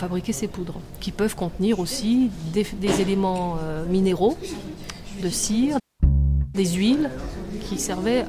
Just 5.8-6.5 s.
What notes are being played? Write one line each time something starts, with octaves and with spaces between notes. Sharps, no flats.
C#2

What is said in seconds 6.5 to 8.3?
des huiles, qui servaient